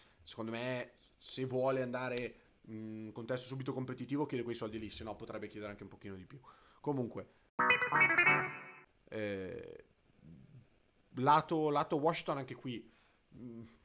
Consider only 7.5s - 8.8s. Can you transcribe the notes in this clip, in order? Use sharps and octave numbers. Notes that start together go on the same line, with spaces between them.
F#3 B3 D#4
B4
B4
D3 F#3 A#3 D#4
F#4
E4
F4
D3 G3 C4 E4 F#4